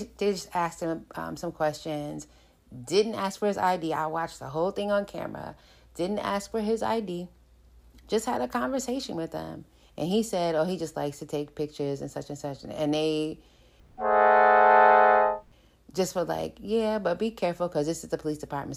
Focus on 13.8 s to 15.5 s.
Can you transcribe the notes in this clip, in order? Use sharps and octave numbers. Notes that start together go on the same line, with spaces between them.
A3 G#4 C5 D#5 F#5 A5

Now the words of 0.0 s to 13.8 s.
they just asked him um, some questions didn't ask for his ID. I watched the whole thing on camera. Didn't ask for his ID. Just had a conversation with him. And he said, Oh, he just likes to take pictures and such and such. And they